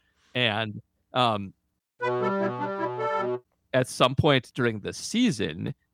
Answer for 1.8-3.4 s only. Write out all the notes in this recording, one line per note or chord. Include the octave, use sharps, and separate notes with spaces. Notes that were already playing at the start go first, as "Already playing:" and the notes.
B2 B4
G3 A4
B2 E4
G3 D4
B2 E4
G3 A4
B2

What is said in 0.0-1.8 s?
And um,